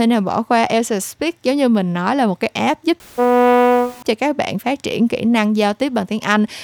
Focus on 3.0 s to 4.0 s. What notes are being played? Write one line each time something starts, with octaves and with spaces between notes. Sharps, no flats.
B3